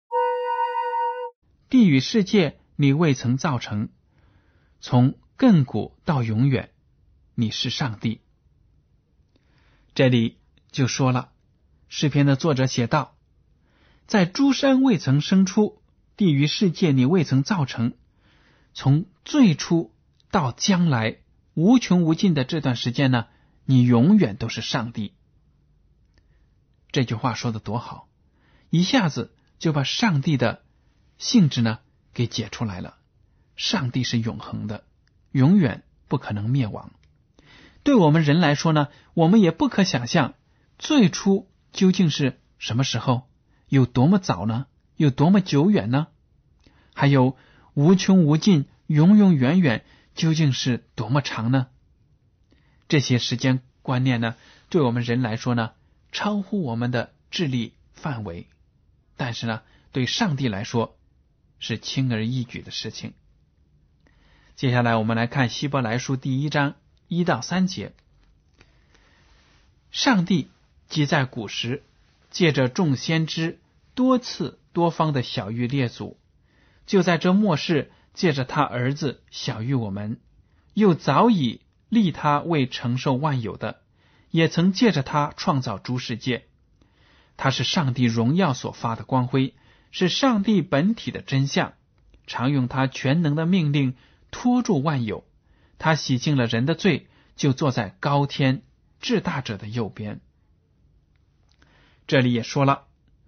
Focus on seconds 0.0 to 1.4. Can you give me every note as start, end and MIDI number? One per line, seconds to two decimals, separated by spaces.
0.11 1.24 71
0.11 1.24 82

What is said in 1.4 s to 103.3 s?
地与世界你未曾造成，从亘古到永远，你是上帝。这里就说了，诗篇的作者写道。在诸山未曾生出，地与世界你未曾造成，从最初到将来无穷无尽的这段时间呢，你永远都是上帝。这句话说的多好，一下子就把上帝的性质呢给解出来了。上帝是永恒的，永远不可能灭亡。对我们人来说呢，我们也不可想象最初究竟是什么时候。有多么早呢？有多么久远呢？还有无穷无尽、永永远远，究竟是多么长呢？这些时间观念呢，对我们人来说呢，超乎我们的智力范围。但是呢，对上帝来说是轻而易举的事情。接下来，我们来看希伯来书第一章一到三节：上帝即在古时借着众先知。多次多方的小玉列祖，就在这末世，借着他儿子小玉我们，又早已立他为承受万有的，也曾借着他创造诸世界。他是上帝荣耀所发的光辉，是上帝本体的真相，常用他全能的命令托住万有。他洗净了人的罪，就坐在高天至大者的右边。这里也说了。